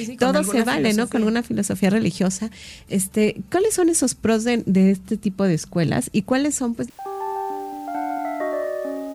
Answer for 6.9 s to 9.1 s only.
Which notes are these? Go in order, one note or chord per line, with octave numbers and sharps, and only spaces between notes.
G5
G4 G#5
A5
G4
G5
D4
D4
F5
D4 F#5
F5
D4
E5
F#4 D#5
D5
F#4 D#5
C#4